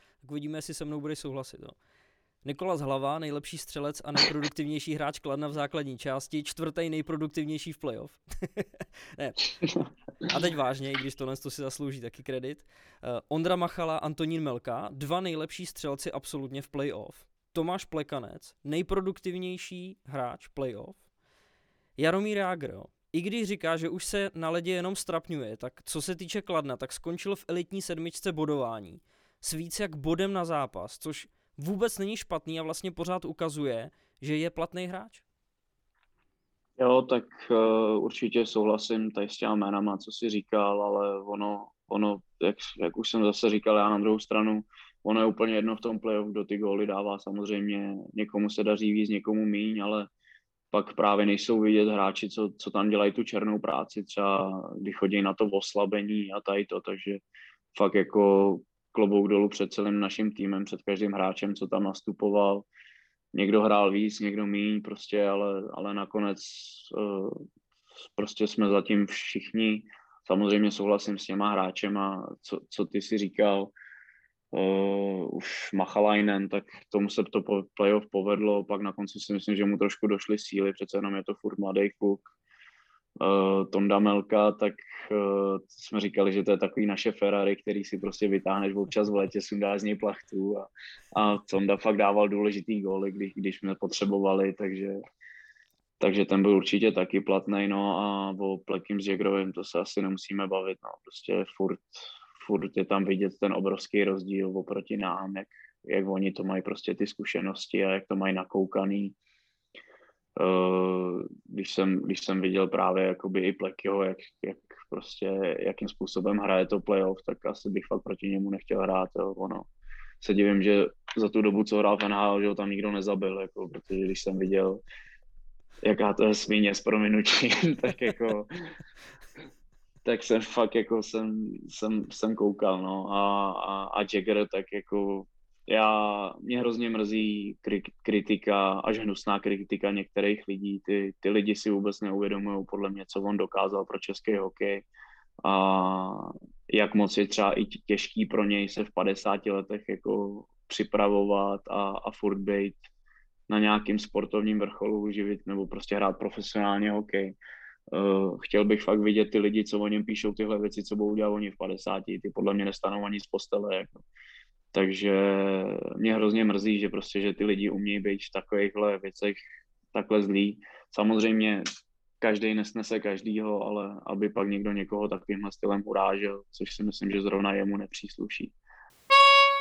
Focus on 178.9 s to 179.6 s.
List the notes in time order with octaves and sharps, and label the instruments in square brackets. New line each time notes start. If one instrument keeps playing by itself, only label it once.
[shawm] C#5